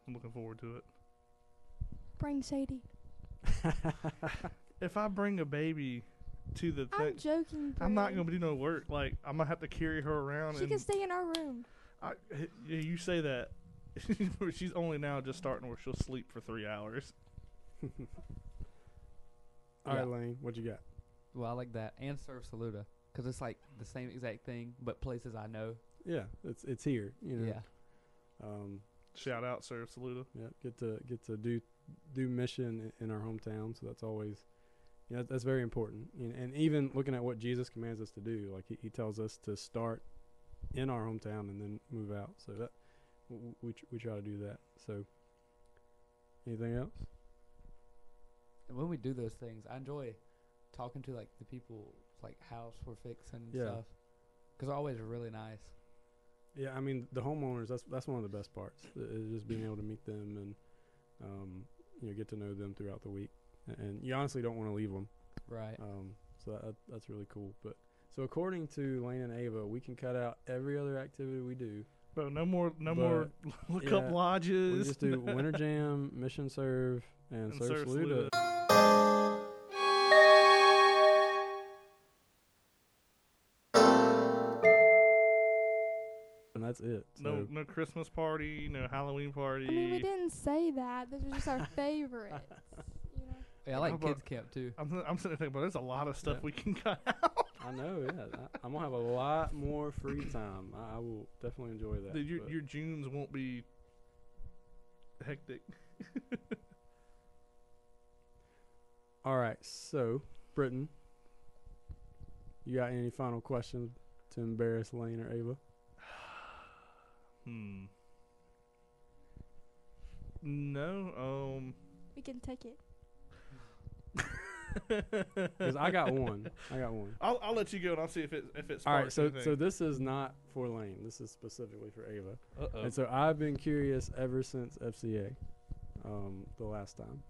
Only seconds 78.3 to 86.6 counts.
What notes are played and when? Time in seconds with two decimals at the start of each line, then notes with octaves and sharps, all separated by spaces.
78.33 F4
78.69 G#3 D4 G#4 C5 D#5
79.73 G4 G#5 C#6
80.11 D#5 A#6
83.74 A#2 G3 A3 C4 F4 A4
84.63 A4 E5 C7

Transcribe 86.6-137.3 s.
and that's it. So no, no Christmas party, no Halloween party. I mean, we didn't say that. Those are just our favorites. You know. Yeah, I like about- kids camp too. I'm, I'm sitting there thinking, but there's a lot of stuff Yeah. we can cut out. I know, yeah. I, I'm gonna have a lot more free time. I, I will definitely enjoy that. Dude, your, your Junes won't be hectic. All right, so Britton, you got any final questions to embarrass Lane or Ava? Hmm. No, um. We can take it. Because I got one. I got one. I'll, I'll let you go and I'll see if it if it sparks All right, so anything. so this is not for Lane. This is specifically for Ava. Uh-oh. And so I've been curious ever since FCA, um, the last time.